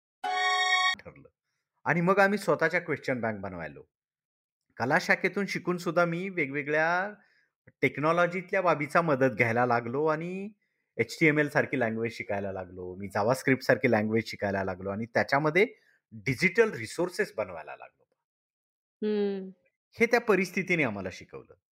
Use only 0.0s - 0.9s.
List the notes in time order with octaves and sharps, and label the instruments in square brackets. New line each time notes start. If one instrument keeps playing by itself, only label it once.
[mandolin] F#4 G#4 D5 [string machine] C#6 A#6